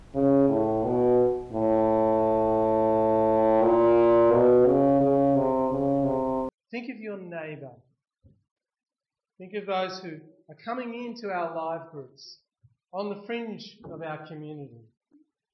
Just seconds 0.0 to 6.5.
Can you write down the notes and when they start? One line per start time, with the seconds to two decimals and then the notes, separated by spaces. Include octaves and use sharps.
0.14 C#3
0.49 A2
0.84 B2
1.53 A2
3.62 A#2
4.31 B2
4.66 C#3
5.01 C#3
5.35 C3
5.70 C#3
6.04 C3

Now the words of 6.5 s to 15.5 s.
Think of your neighbour. Think of those who are coming into our live groups on the fringe of our community.